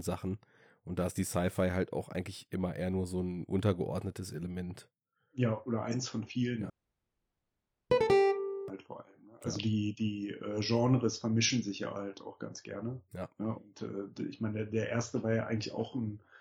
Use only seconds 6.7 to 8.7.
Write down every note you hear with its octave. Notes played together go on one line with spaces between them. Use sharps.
B4
A4
G4